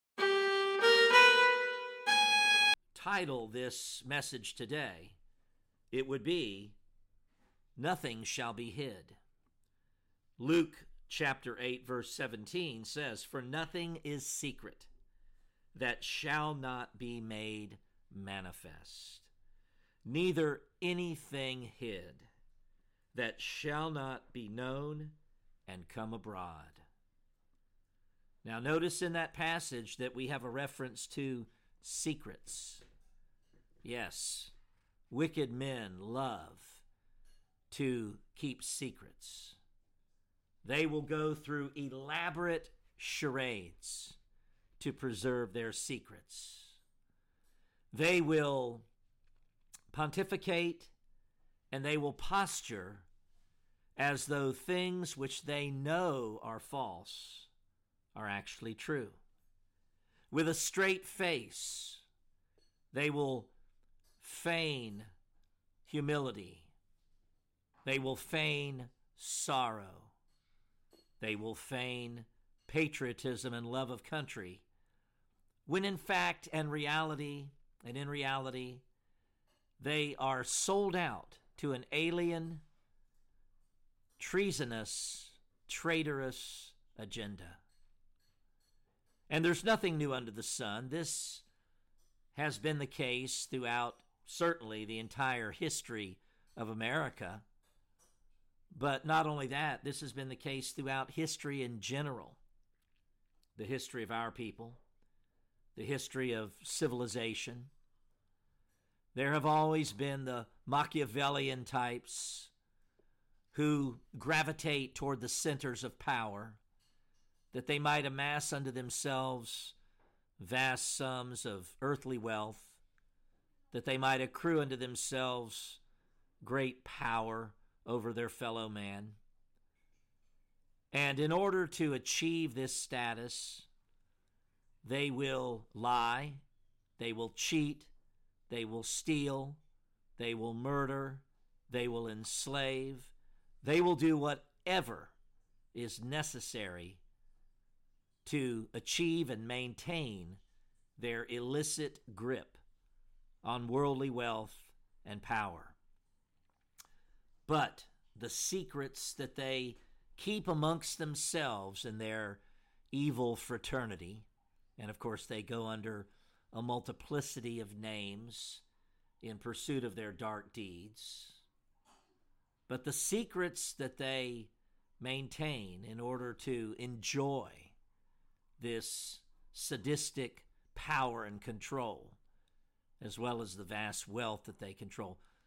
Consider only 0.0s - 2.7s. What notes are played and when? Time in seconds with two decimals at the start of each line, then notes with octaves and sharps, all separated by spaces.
0.18 G4
0.81 A#4
1.12 B4
2.07 G#5